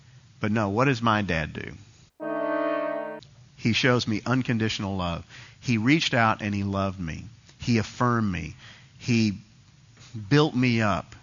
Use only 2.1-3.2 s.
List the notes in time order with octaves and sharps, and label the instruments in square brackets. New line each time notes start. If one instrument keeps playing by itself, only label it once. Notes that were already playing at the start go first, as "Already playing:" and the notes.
[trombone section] D#3 A3 D4 D#4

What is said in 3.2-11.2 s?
He shows me unconditional love. He reached out and he loved me. He affirmed me. He built me up.